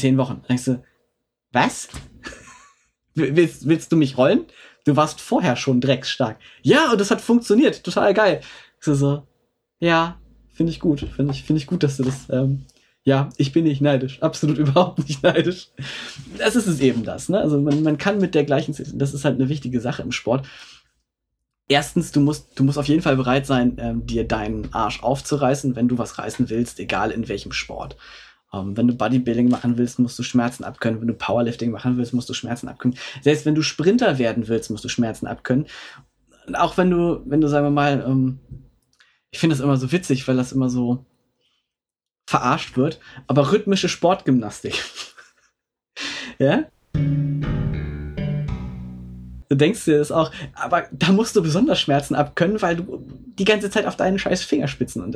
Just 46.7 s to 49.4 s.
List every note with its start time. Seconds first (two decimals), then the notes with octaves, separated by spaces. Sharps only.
46.94 D3 F3 C#4
47.42 D1 A1 G2 C3
47.73 D2
48.17 D3 G3
48.48 B1